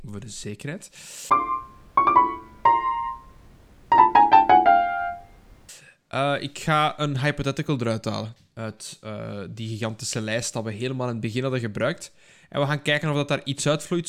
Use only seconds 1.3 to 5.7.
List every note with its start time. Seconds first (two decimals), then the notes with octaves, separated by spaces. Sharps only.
1.31 C6 D6
1.97 C#6
2.07 D6
2.16 B5 C#6
2.65 A#5 C6
3.92 A#5
3.98 A5 B5
4.15 G#5 A#5
4.32 G5 A5
4.49 F#5 G#5
4.66 F5 G5